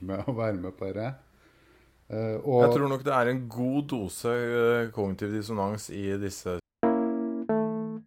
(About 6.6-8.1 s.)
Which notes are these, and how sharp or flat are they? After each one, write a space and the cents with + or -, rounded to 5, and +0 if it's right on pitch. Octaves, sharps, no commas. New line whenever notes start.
A#3 +0 C#4 +0 E4 +0
D#3 +35 A3 +0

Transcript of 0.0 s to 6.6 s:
med å være med på dette. Eh, Og, Jeg tror nok det er en god dose eh, kognitiv dissonans i disse